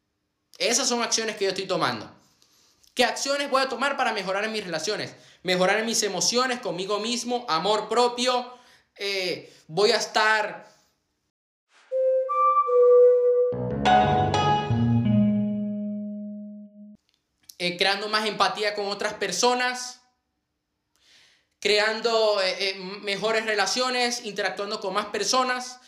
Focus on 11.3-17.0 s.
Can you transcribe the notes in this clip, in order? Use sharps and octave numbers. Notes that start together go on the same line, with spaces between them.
C5
D6
B4
B1
C#2
G#3 F#5
G1 D2 A2
G#4
A#2
G#3